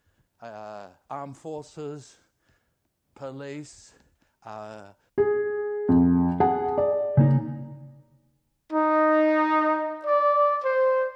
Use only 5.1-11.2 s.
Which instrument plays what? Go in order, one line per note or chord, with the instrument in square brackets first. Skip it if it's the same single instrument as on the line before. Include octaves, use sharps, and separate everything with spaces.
[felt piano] G#4
F2
[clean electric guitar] G#4 A5 [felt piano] F#5
[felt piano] D5
[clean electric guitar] C#3 A#3 D#4
[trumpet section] D#4
D5
C5